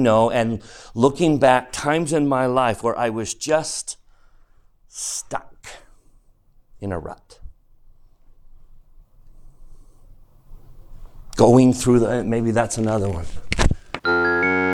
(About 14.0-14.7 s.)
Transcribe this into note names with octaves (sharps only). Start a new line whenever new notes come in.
F2 F6
G#6
F#2 C#7